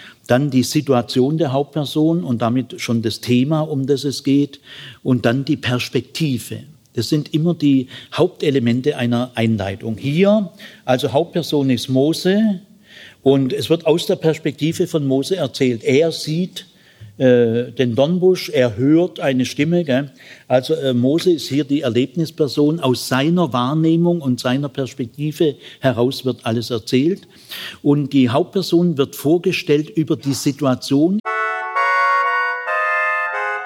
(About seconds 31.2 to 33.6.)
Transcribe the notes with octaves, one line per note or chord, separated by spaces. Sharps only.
F#4 A4 E5 F#5
B4 C#5 F5 A#5 C#6
B4 A#5
C5 D#5 F5 A5
G#4 C5 F#5